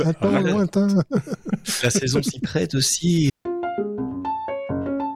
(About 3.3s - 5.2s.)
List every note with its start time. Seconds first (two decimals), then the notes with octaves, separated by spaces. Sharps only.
3.45 F4
3.63 F5
3.78 G#3
3.98 C2
4.11 F#2
4.25 A5
4.48 C#5
4.69 F#1
4.86 C#4
5.00 A5